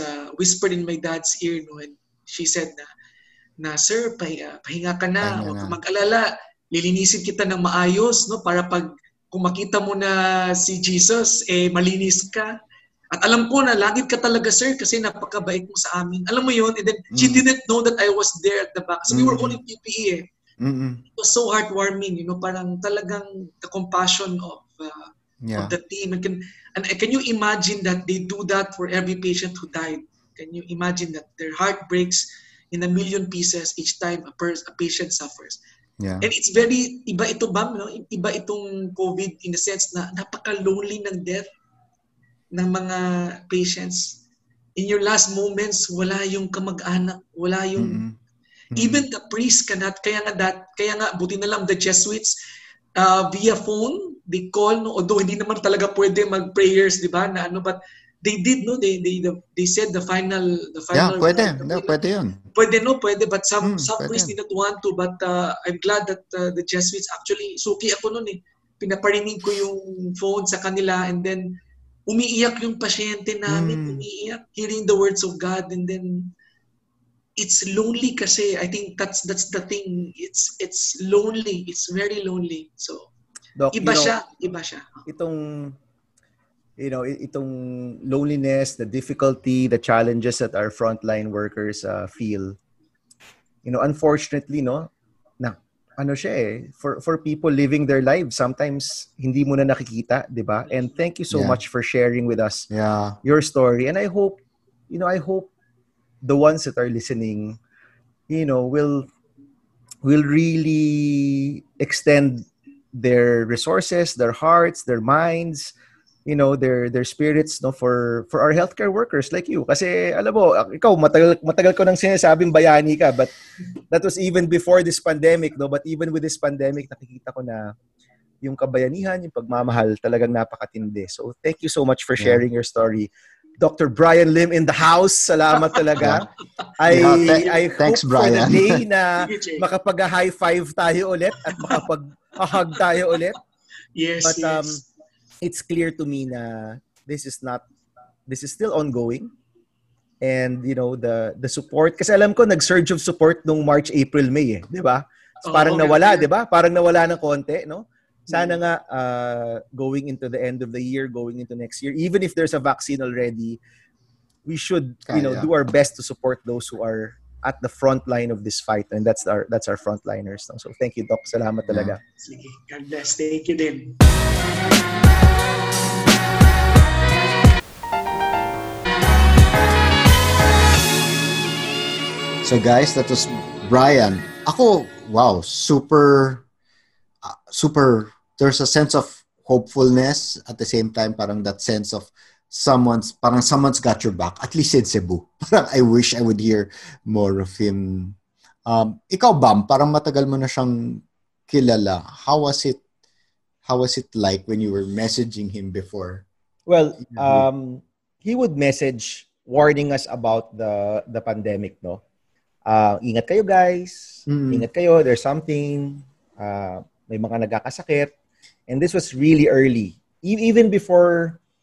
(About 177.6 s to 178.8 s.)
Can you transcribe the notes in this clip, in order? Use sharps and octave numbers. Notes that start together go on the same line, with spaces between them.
A#5
G3 F5 A5
G5 A#5
G3
G5 A#5
A2 F5 A5
A2